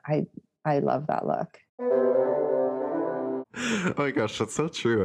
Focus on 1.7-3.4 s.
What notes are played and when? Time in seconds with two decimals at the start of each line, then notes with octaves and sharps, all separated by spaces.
1.79 B3
1.91 C3
2.01 B2
2.12 C3
2.23 D3
2.46 C3
2.68 C3
2.80 D3
2.91 E3
3.03 C3